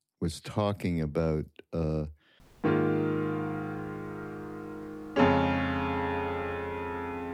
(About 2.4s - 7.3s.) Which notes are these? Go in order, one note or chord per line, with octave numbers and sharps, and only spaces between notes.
G#2 D#3 A#3 F4
F2 C#3 G#3 C#4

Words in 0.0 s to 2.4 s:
was talking about uh,